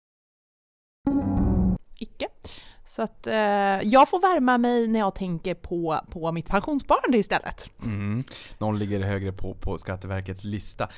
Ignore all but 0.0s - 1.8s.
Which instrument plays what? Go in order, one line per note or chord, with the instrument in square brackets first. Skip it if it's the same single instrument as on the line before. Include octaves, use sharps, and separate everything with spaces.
[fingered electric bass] C#4
G2
D#1 A#1 G#2 F#3